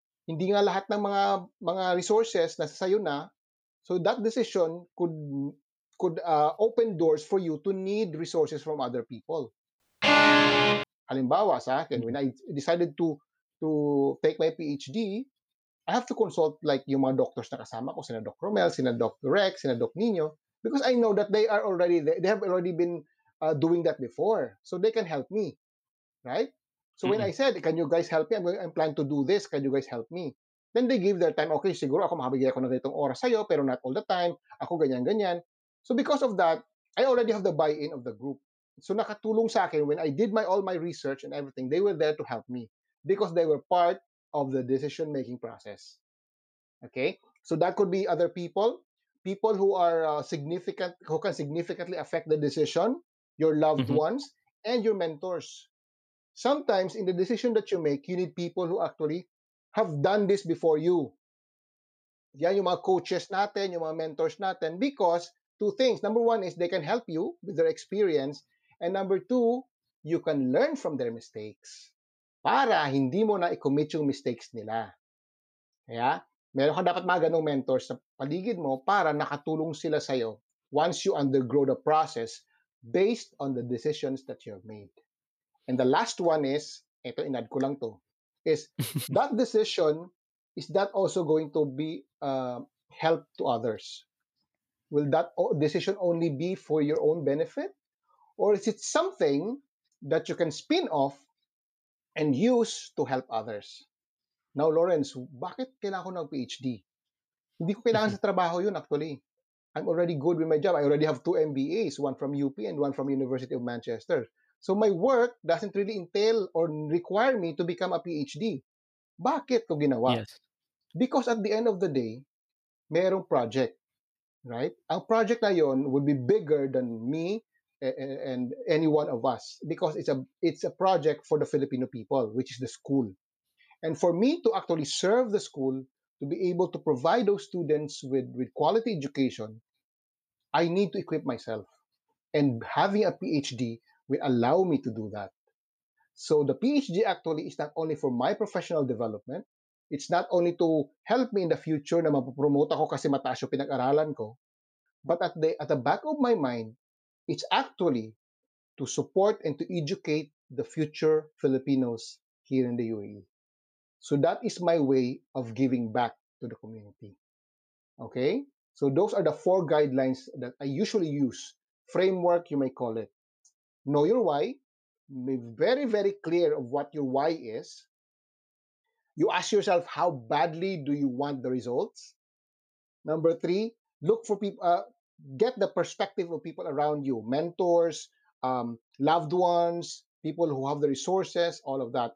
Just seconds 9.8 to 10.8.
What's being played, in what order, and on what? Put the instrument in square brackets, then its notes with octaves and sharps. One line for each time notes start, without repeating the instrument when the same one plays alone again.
[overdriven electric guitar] G#3 F4 [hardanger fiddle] D4